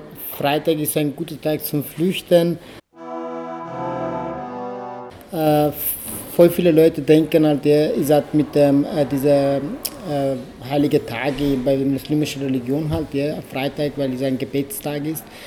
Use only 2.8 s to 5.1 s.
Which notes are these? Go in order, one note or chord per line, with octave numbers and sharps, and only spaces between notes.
E3 B3 E4
D2 C3 F3 B3 E4
B2 G3 B3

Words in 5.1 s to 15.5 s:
Äh, voll viele Leute denken halt, ihr seid mit ähm, äh, dieser äh, heilige Tage bei der muslimischen Religion halt, ja, Freitag, weil es ein Gebetstag ist,